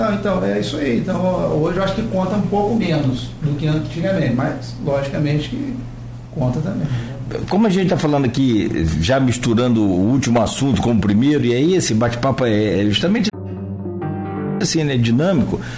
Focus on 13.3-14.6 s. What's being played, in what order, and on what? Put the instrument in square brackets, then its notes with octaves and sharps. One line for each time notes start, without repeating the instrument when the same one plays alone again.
[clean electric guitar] G2 [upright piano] F#3
[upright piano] F#3
[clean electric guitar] G2
G2
[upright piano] F3
[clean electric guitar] G2 [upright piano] D#3
[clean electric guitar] G3
[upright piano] D3